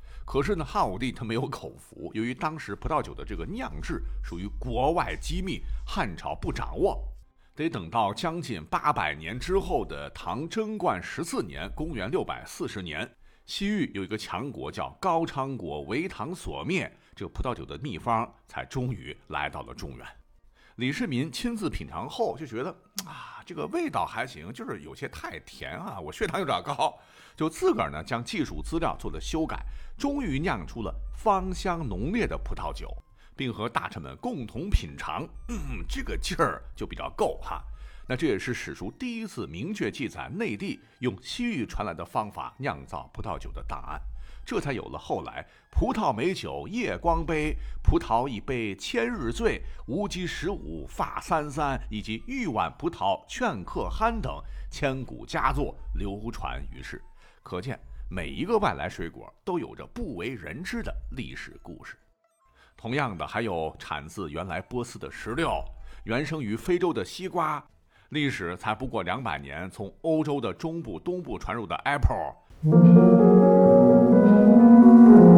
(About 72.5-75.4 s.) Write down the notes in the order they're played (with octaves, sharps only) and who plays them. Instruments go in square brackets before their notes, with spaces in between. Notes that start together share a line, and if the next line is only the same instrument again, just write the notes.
[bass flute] D#3
[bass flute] F3 [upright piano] A#3
[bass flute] F#3 [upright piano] A#3
[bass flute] F#3 [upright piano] G#4
[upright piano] C#4
B2
A#3
[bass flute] G#3 [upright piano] B4
[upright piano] B3
[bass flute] A#3
[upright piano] B3
[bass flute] A#3 [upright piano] F#4
[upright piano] G#3
[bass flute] F3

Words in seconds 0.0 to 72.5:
可是呢，汉武帝他没有口福，由于当时葡萄酒的这个酿制属于国外机密，汉朝不掌握，得等到将近八百年之后的唐贞观十四年（公元六百四十年），西域有一个强国叫高昌国，为唐所灭，这个葡萄酒的秘方才终于来到了中原。李世民亲自品尝后就觉得啊，这个味道还行，就是有些太甜啊，我血糖有点高，就自个儿呢将技术资料做了修改，终于酿出了芳香浓烈的葡萄酒，并和大臣们共同品尝，嗯，这个劲儿就比较够哈。那这也是史书第一次明确记载内地用西域传来的方法酿造葡萄酒的档案。这才有了后来“葡萄美酒夜光杯”“葡萄一杯千日醉”“无极十五发三三”以及“玉碗葡萄劝客酣”等千古佳作流传于世。可见，每一个外来水果都有着不为人知的历史故事。同样的，还有产自原来波斯的石榴，原生于非洲的西瓜，历史才不过两百年，从欧洲的中部、东部传入的 apple。